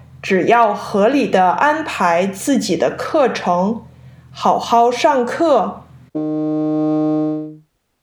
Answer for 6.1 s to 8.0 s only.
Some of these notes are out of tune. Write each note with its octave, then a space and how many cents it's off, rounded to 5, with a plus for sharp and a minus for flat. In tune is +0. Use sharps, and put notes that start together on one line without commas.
D#3 -20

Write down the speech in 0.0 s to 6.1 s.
只要合理的安排自己的课程，好好上课，